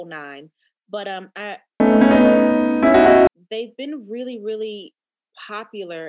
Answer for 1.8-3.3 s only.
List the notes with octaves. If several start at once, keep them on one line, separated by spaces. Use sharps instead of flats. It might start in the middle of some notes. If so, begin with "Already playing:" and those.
Already playing: A3 B3 C#4 D#4
C#4
B3 D#4
C#4 E4
D#4 F#4
D#4 F#4